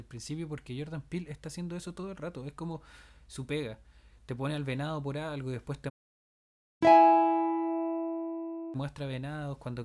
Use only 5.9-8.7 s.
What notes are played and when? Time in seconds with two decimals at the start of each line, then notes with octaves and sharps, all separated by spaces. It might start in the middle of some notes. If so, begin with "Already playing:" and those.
6.82 E4 E5 G#5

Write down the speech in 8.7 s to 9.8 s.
muestra venados. Cuando